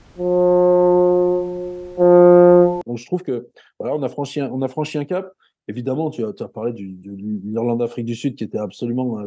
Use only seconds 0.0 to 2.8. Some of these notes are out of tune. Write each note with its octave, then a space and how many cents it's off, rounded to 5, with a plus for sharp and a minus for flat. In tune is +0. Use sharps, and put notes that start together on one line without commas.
F3 +40
F3 +20